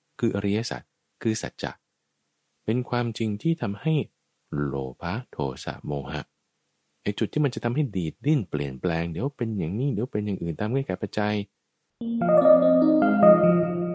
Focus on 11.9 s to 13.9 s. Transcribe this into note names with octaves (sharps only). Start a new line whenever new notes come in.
A#3
F3 F5
D#5
D5
C4 D#5
C4
D#4
G#3 F5
F3 D#5
F3
F3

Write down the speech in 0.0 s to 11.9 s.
คืออริยสัจคือสัจจะเป็นความจริงที่ทำให้โลภะโทสะโมหะไอจุดที่มันจะทำให้ดีดดิ้นเปลี่ยนแปลงเดี๋ยวเป็นอย่างนี้เดี๋ยวเป็นอย่างอื่นตามเงื่อนไขปัจจัย